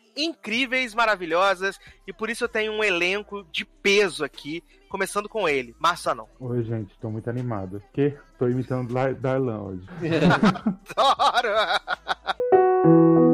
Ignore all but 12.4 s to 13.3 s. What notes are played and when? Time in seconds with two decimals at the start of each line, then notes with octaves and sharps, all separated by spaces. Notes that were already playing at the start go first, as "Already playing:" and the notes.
Already playing: B4
12.52 F#4
12.84 E3
13.16 B3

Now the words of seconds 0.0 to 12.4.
Incríveis, maravilhosas, e por isso eu tenho um elenco de peso aqui, começando com ele, Márcio Anão. Oi, gente, tô muito animado. Que? Tô imitando Dar- Darlan hoje. Adoro!